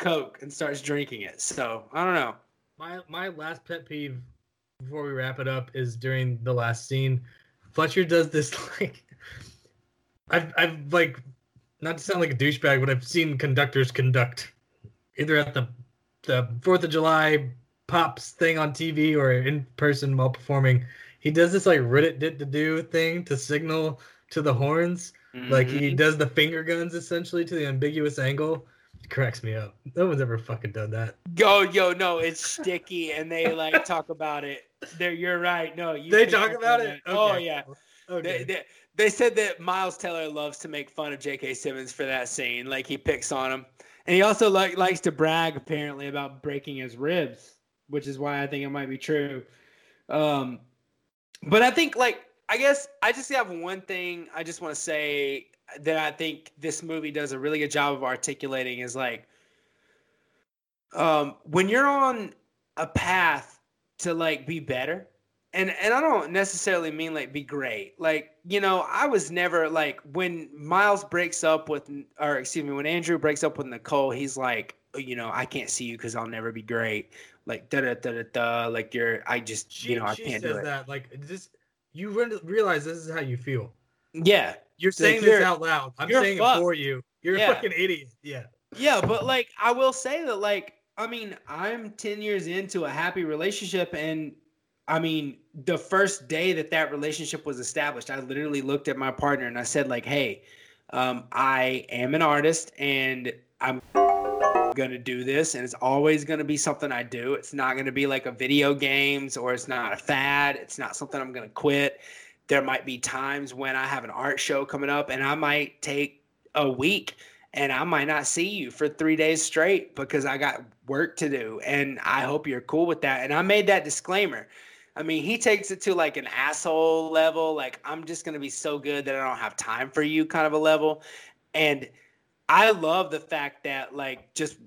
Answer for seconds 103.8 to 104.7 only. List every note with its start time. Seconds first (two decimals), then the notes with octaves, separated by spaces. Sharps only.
103.95 D4 G4 C5 F5 C6
104.09 G5
104.25 G#4 C5
104.40 C5 C#5 D#5 G5 C6 C#6
104.55 F4 A#4 F#5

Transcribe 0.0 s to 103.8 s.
Coke and starts drinking it. So I don't know. My my last pet peeve before we wrap it up is during the last scene. Fletcher does this like I've I've like not to sound like a douchebag, but I've seen conductors conduct either at the the Fourth of July pops thing on TV or in person while performing he does this like Reddit did to do thing to signal to the horns. Mm-hmm. Like he mm-hmm. does the finger guns essentially to the ambiguous angle. It cracks me up. No one's ever fucking done that. Yo, yo, no, it's sticky, and they like talk about it. There, you're right. No, you they talk about it. Okay. Oh yeah. Okay. They, they, they said that Miles Teller loves to make fun of J.K. Simmons for that scene. Like he picks on him, and he also like likes to brag apparently about breaking his ribs, which is why I think it might be true. Um, but I think like I guess I just have one thing I just want to say that I think this movie does a really good job of articulating is like um when you're on a path to like be better and and I don't necessarily mean like be great. Like, you know, I was never like when Miles breaks up with or excuse me, when Andrew breaks up with Nicole, he's like, you know, I can't see you cuz I'll never be great like da da da da da. Like you're, I just, she, you know, I can't do it. That like this, you realize this is how you feel. Yeah, you're saying like, this out loud. I'm saying fucked. it for you. You're yeah. a fucking idiot. Yeah. Yeah, but like I will say that like I mean I'm ten years into a happy relationship and I mean the first day that that relationship was established, I literally looked at my partner and I said like, hey. Um, I am an artist and I'm